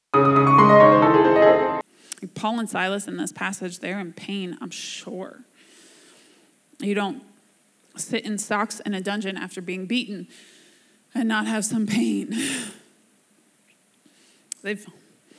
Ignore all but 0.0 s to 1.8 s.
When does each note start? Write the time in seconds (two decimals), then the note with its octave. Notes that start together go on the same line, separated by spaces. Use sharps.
0.14 C#3 D#6
0.25 D#6
0.36 C#3 D#6
0.47 C#6
0.58 G#3 C6
0.69 D#5
0.80 D#3 C#5
0.92 C5
1.02 E3 A4
1.14 G#4
1.24 C4 C5
1.36 D#5
1.42 G#4
1.46 C4 A4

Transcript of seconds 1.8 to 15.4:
Paul and Silas in this passage, they're in pain, I'm sure. You don't sit in stocks in a dungeon after being beaten and not have some pain. They've